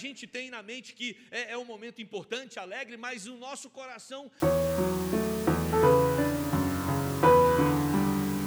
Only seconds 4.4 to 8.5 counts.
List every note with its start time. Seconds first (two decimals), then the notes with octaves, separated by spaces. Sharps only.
4.42 E2 C#5
4.78 F#3
5.13 A3
5.47 E2
5.73 A4
5.83 C#3 B4
6.18 D4
6.53 F#2
6.88 C#3
7.23 E2 B4
7.58 D3
7.94 G3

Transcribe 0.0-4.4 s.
gente tem na mente que é, é um momento importante, alegre, mas o nosso coração